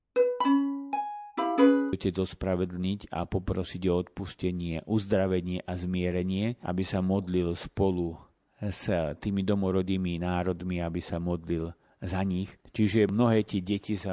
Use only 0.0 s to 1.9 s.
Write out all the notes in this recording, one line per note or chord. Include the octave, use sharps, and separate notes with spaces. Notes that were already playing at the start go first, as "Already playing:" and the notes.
B4
C#4 B5
G#5
E4 G4 F5 B5
C#4 G#4 B4 B5